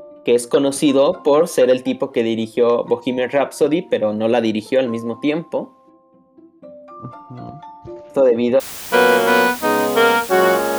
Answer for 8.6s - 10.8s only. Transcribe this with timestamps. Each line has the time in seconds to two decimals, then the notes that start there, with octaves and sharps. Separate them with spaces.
8.91 A#2 F#3 A#3 B3 C#4 B4
9.26 B3 B4
9.61 C#3 G#3 B3 D#4
9.96 A#3 A#4
10.30 A#2 F#3 G#3 C#4 F#4